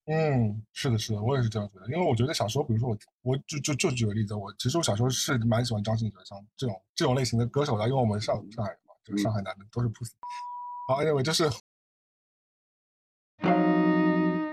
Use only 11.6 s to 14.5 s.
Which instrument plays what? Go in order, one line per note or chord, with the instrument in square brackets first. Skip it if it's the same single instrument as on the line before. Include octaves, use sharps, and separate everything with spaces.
[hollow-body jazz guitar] F2 F#3 F5 [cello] D#4